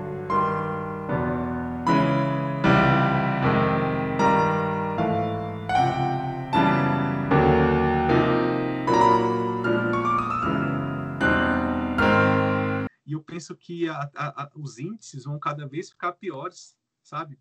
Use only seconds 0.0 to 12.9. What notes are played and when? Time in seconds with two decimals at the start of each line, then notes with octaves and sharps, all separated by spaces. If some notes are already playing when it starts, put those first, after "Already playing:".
Already playing: G2 D3 F#3
0.30 G2 D#3 G3 C6
1.09 E2 B2 F#3 B3 D4
1.86 C#3 E3 G#3 C#4 B5
2.64 C#2 C3 E3 G3
3.42 F2 C3 D#3 G#3
4.19 G2 D#3 G3 A#5
4.97 G#2 E3 A3 F5
5.69 F#5
5.75 C#2 C3 F3 G5
6.53 F#2 C#3 E3 G3 B3 A5
7.31 D#2 D3 F#3 A#3
8.09 C3 F3 A#3 D#4
8.87 A#2 F#3 A#3 D4 B5
8.94 A#5
9.01 B5
9.64 A#2 F3 G#3 B3 D4 F6
9.93 C#6
10.05 D6
10.18 D#6
10.30 E6
10.42 F#2 C#3 E3 G#3 B3 F6
11.20 E2 B2 G3 C4 D#4 F#6
11.98 G#2 D#3 G#3 C4 F6